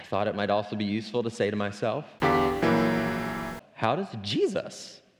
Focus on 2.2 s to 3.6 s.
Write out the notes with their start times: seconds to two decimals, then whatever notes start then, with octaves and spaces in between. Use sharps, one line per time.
2.22 E2 D3 G4 F5 D6 B6
2.62 A#1 E3 F#3 A#3 B4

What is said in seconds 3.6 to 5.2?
how does Jesus